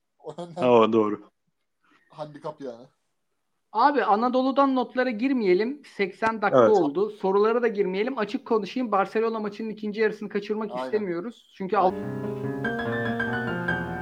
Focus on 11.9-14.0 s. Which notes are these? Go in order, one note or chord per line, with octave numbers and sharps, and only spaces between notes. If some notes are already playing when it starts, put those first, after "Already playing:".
Already playing: G2 G#3
C3
G#3
C#3
A#3 G6
G#6
A#2
A6
A#3 G#6
G6
B2
F#6
F3 F6
E2 G6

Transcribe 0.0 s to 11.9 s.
O yönden doğru. Handikap yani. Abi Anadolu'dan notlara girmeyelim. 80 dakika evet. oldu. Sorulara da girmeyelim. Açık konuşayım. Barcelona maçının ikinci yarısını kaçırmak Aynen. istemiyoruz. Çünkü Aynen.